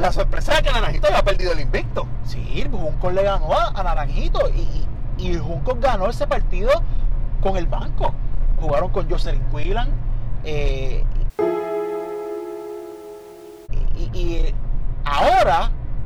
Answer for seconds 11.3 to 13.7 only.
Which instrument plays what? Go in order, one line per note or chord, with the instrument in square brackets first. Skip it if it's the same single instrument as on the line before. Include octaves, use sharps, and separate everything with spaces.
[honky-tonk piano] F3 E4 G#4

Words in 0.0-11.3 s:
la sorpresa de que Naranjito había perdido el invicto. Sí, Juncos le ganó a, a Naranjito y, y, y Juncos ganó ese partido con el banco. Jugaron con Jocelyn Quillan eh,